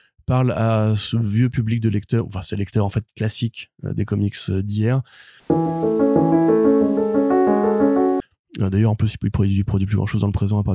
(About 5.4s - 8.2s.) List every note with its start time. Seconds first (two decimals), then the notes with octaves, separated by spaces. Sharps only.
5.50 E3
5.66 E4
5.83 A3
5.99 C#4
6.16 E3
6.32 E4
6.48 A3
6.64 C#4
6.81 G#3
6.97 A4
7.14 C#4
7.30 F#4
7.47 G#3
7.63 A4
7.80 C#4
7.96 F#4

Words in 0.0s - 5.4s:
parle à ce vieux public de lecteurs, enfin ces lecteurs en fait classiques euh, des comics euh, d'hier.